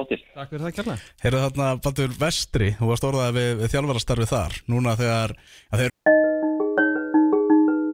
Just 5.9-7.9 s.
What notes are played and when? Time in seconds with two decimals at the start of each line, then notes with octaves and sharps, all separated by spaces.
6.06 D#4 D#5
6.24 B4
6.43 D#4
6.60 G#4
6.78 D#4 C#5
6.96 B4
7.14 D#4
7.33 G#4
7.50 D#4
7.68 B4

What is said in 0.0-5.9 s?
flottir. Takk fyrir það kærlega. Heyrðu þarna, Baldur Vestri, þú varst orðaði við, við þjálfarastarfið þar Núna þegar að þeir